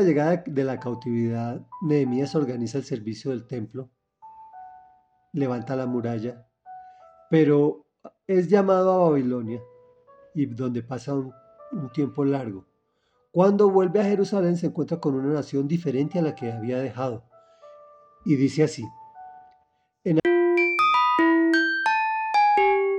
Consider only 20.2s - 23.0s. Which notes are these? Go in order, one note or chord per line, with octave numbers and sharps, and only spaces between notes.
F4
D7
D#6
B5
E4
G6
A5
G#5
G4